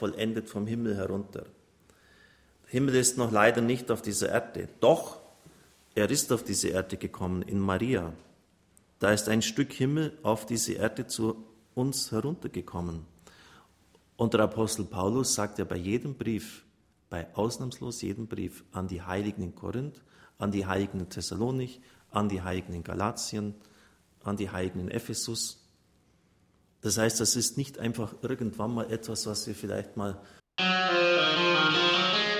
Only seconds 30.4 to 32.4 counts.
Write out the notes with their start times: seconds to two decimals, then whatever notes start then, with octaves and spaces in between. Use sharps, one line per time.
30.59 F#3
30.88 F3
31.17 D#3
31.36 F3
31.55 D#3
31.70 D#3
31.74 F3
31.93 F#3
32.13 G#3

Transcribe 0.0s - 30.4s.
vollendet vom Himmel herunter. Der Himmel ist noch leider nicht auf dieser Erde. Doch, er ist auf diese Erde gekommen, in Maria. Da ist ein Stück Himmel auf diese Erde zu uns heruntergekommen. Und der Apostel Paulus sagt ja bei jedem Brief, bei ausnahmslos jedem Brief an die Heiligen in Korinth, an die Heiligen in Thessalonik, an die Heiligen in Galatien, an die Heiligen in Ephesus. Das heißt, das ist nicht einfach irgendwann mal etwas, was wir vielleicht mal